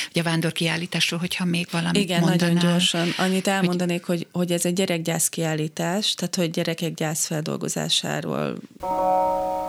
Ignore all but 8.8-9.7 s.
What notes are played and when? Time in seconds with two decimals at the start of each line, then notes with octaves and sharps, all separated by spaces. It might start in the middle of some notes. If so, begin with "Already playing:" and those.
8.83 F#3
8.90 D#4
8.98 F#3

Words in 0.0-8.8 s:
Hogy a vándorkiállításról, hogyha még valamit Igen, mondanál, nagyon gyorsan. Annyit elmondanék, hogy, hogy, hogy ez egy gyerekgyász kiállítás, tehát hogy gyerekek gyászfeldolgozásáról